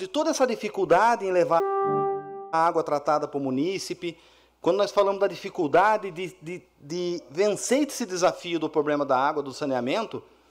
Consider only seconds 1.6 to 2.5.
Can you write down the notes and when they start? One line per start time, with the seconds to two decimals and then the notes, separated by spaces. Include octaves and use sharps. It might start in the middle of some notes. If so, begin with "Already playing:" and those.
Already playing: G4
1.83 G2 D3 A3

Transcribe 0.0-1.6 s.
de toda essa dificuldade em levar